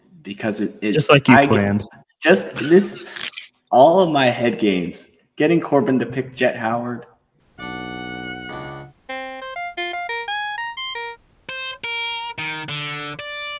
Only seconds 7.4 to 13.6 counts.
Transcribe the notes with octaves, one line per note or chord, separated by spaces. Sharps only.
B1 D4 D5 F#5
C#2 D4
C4
C5
F5
F4
F5
A#4
G#5
A#5
C6
A#4
C5
A#4
D#3
D3
D5